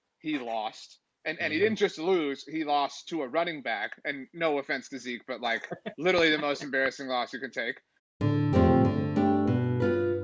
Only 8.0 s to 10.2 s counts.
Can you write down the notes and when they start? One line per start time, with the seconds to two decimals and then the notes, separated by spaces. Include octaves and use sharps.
8.21 A2 D3
8.53 F2 F3 A3 C4 G4
8.68 B2
8.76 A2
8.84 G2 D3
9.16 A3 D4 G4
9.47 B2
9.80 B3 F4 B4